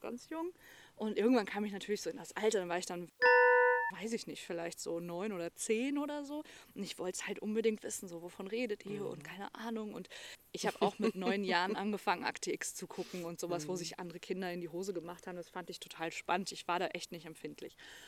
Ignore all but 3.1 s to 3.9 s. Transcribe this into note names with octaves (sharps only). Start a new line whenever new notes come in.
B4 A#5 A6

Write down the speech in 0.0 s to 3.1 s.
ganz jung. Und irgendwann kam ich natürlich so in das Alter, dann war ich dann,